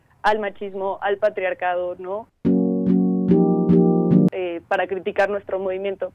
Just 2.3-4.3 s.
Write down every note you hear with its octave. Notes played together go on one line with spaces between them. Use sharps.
F#3 A#3 C#4 F#4
F#3 A#3 C#4 F#4
F3 A#3 D#4 G4
F3 A#3 D#4 G4
D#3 F#3 A#3 D4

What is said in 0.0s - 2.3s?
al machismo, al patriarcado, ¿no?